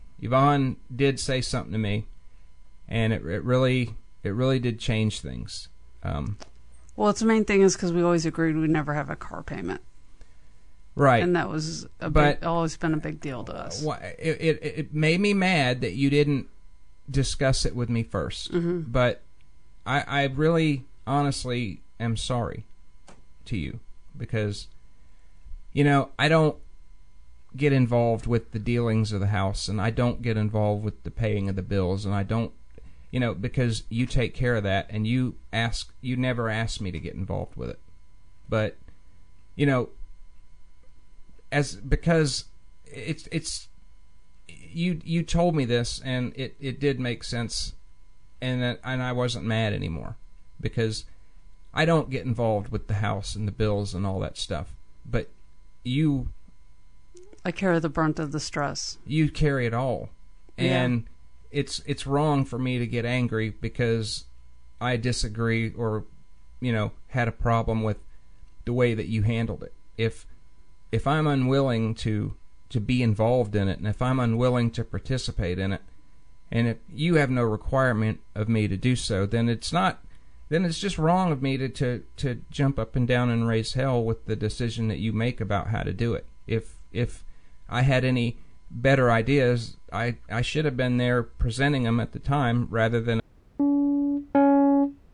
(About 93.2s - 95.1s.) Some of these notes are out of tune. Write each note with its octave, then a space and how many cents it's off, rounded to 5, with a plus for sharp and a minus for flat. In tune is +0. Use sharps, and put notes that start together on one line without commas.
C#4 +45
C#4 +15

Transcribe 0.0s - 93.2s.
Yvonne did say something to me and it it really it really did change things. Um Well, its the main thing is because we always agreed we'd never have a car payment, right. and that was a But- big, always been a big deal to us. It, it it made me mad that you didn't discuss it with me 1st Mhm. But I I really honestly am sorry to you because you know I don't get involved with the dealings of the house and I don't get involved with the paying of the bills and I don't you know because you take care of that and you ask you never ask me to get involved with it but you know as because it's it's you you told me this and it it did make sense and and I wasn't mad anymore because I don't get involved with the house and the bills and all that stuff but you I carry the brunt of the stress. you carry it all. And it's it's wrong for me to get angry because I disagree or you know had a problem with the way that you handled it. If if I'm unwilling to to be involved in it and if I'm unwilling to participate in it and if you have no requirement of me to do so then it's not then it's just wrong of me to, to, to jump up and down and raise hell with the decision that you make about how to do it. If if I had any better ideas, I I should have been there presenting them at the time rather than